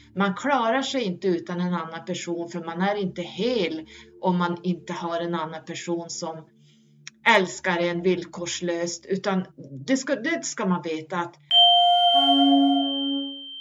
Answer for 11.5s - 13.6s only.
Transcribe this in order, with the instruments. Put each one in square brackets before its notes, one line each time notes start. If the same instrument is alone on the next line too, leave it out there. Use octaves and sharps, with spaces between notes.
[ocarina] F5 [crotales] G7
[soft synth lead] C#4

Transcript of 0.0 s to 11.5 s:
Man klarar sig inte utan en annan person för man är inte hel om man inte har en annan person som älskar en villkorslöst utan det ska, det ska man veta att